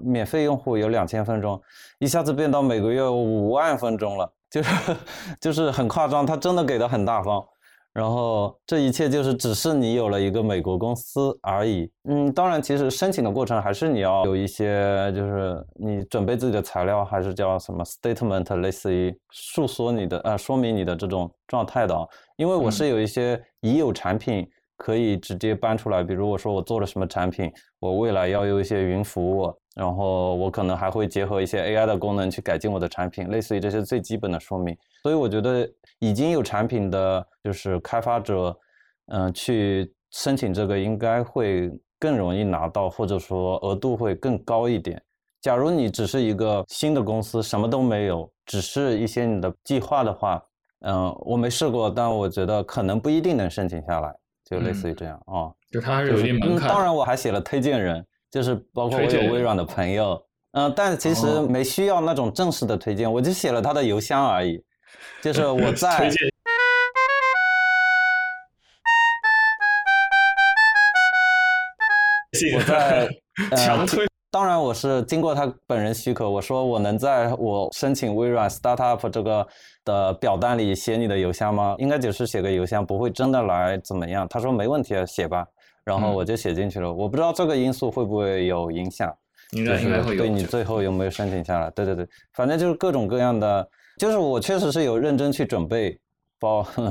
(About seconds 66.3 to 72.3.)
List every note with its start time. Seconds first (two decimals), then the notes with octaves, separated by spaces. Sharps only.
66.47 A#4
66.58 B4
66.96 C5
67.08 C#5
67.20 C5
67.34 F#5
68.86 A#5
69.24 A5
69.61 G#5
69.86 G5
70.11 G5
70.37 G5
70.57 A5
70.75 G#5
70.95 F#5
71.13 F#5
71.81 A5
71.90 G#5